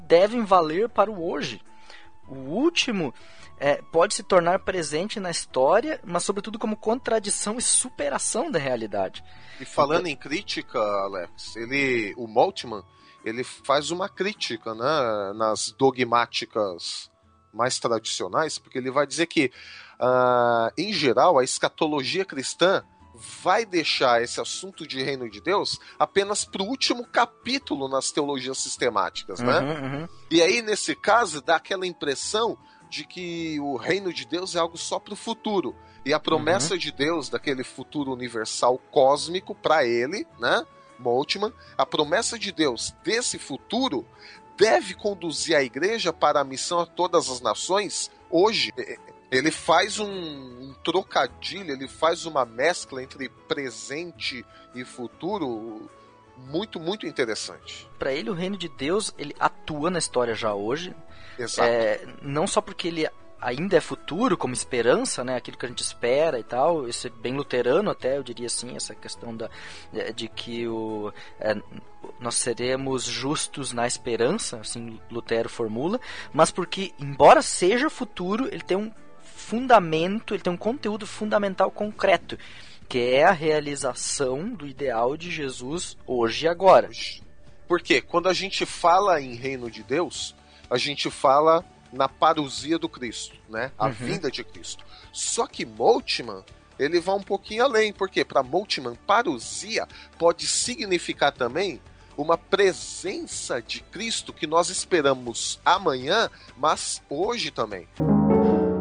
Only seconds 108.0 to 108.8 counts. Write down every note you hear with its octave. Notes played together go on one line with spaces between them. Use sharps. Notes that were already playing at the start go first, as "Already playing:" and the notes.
Already playing: D#2 D#3 C#4
G#3
F#2 F#3 A4
D#4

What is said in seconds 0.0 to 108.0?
devem valer para o hoje. O último é, pode se tornar presente na história, mas sobretudo como contradição e superação da realidade. E falando então... em crítica, Alex, ele, o Maltman, ele faz uma crítica, né, nas dogmáticas mais tradicionais, porque ele vai dizer que, uh, em geral, a escatologia cristã vai deixar esse assunto de reino de Deus apenas para o último capítulo nas teologias sistemáticas, né? Uhum, uhum. E aí, nesse caso, dá aquela impressão de que o reino de Deus é algo só para o futuro. E a promessa uhum. de Deus daquele futuro universal cósmico para ele, né? Moltmann, a promessa de Deus desse futuro deve conduzir a igreja para a missão a todas as nações hoje. Ele faz um, um trocadilho, ele faz uma mescla entre presente e futuro muito, muito interessante. Para ele, o reino de Deus ele atua na história já hoje. Exato. É, não só porque ele ainda é futuro, como esperança, né? Aquilo que a gente espera e tal. Isso é bem luterano até, eu diria assim, essa questão da, de que o, é, nós seremos justos na esperança, assim Lutero formula, mas porque, embora seja futuro, ele tem um fundamento, ele tem um conteúdo fundamental concreto que é a realização do ideal de Jesus hoje e agora. Porque quando a gente fala em reino de Deus, a gente fala na parousia do Cristo, né? A uhum. vinda de Cristo. Só que Moltmann, ele vai um pouquinho além, porque para Moltmann, parousia pode significar também uma presença de Cristo que nós esperamos amanhã, mas hoje também.